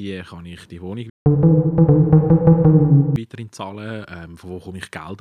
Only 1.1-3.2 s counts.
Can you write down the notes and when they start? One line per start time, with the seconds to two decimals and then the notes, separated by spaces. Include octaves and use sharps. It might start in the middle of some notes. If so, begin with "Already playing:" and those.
1.26 D3
1.43 E3
1.52 D#3
1.78 E3
1.89 D3
1.95 D#3
2.13 D#3
2.30 E3
2.47 E3
2.65 D#3
2.77 D3
2.90 C#3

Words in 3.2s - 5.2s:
weiterhin zahlen, ähm, von wo komme ich Geld